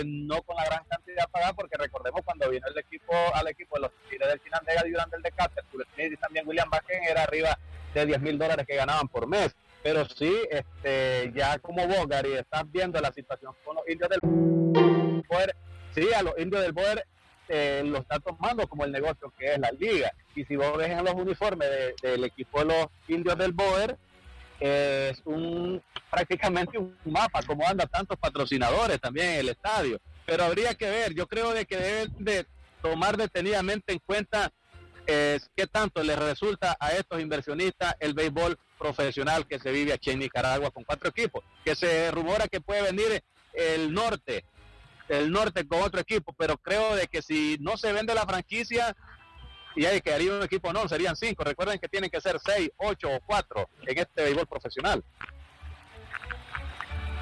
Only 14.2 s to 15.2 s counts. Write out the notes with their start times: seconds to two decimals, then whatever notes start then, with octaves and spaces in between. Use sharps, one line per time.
14.23 E3 F#3
14.75 F4 G4 A#4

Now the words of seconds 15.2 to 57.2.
Boer, sí, a los indios del Boer eh, lo está tomando como el negocio que es la liga. Y si vos ves en los uniformes del equipo de los indios del Boer, es un prácticamente un mapa, como anda tantos patrocinadores también en el estadio. Pero habría que ver, yo creo de que deben de tomar detenidamente en cuenta eh, qué tanto les resulta a estos inversionistas el béisbol profesional que se vive aquí en Nicaragua con cuatro equipos, que se rumora que puede venir el norte, el norte con otro equipo, pero creo de que si no se vende la franquicia, y ahí quedaría un equipo, no, serían cinco. Recuerden que tienen que ser seis, ocho o cuatro en este béisbol profesional.